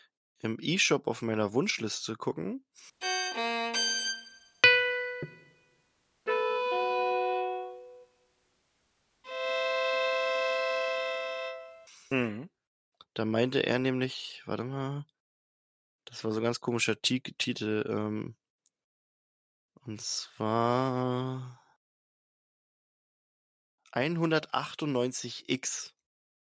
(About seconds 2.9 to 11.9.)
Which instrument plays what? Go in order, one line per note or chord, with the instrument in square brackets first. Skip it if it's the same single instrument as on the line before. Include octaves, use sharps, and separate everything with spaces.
[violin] F#4 G6
A#3
G6
[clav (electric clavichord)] B4
[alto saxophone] A4 [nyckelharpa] B4
[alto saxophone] F#4
[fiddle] C5 E5